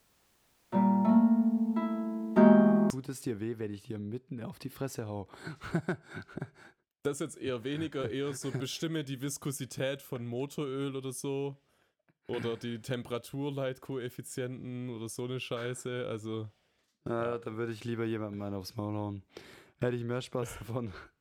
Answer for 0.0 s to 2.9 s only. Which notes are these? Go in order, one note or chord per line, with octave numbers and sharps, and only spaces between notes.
A#2 G3
A3 A#3
E4
E2 G#3 A#3 F#4 G4 G6